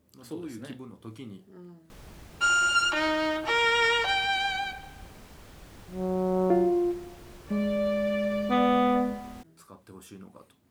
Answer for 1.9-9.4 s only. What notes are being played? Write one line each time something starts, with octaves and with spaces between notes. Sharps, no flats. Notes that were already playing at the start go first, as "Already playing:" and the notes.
F6
D#4
A#4
G5
F#3
F4
G#3 D5
B3